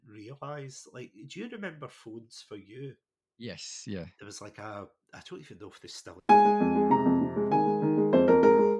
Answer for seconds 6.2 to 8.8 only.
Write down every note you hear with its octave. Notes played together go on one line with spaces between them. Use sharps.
G#3 G#5
G#3
F2
G#3
C3 A#5
F2
C3
G#3
D#3 G#5
G#3
D#3
G#3
F2 C5
F2 A#4
G#3 A#4
G#3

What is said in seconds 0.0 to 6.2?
realize. Like, do you remember Phones 4u? Yes, yeah. There was like a. I don't even know if they still